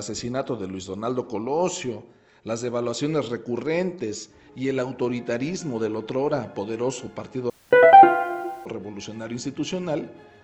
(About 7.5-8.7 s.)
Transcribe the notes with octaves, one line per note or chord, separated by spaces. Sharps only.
B4
E5
G5
F4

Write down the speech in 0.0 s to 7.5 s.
asesinato de Luis Donaldo Colosio, las devaluaciones recurrentes y el autoritarismo del otrora poderoso Partido